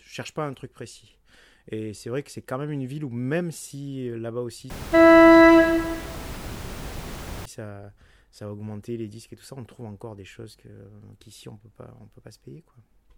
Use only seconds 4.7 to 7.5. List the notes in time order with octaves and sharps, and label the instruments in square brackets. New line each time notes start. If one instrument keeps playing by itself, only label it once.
[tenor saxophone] E4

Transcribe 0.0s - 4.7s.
Je cherche pas un truc précis. Et c'est vrai que c'est quand même une ville où même si euh, là-bas aussi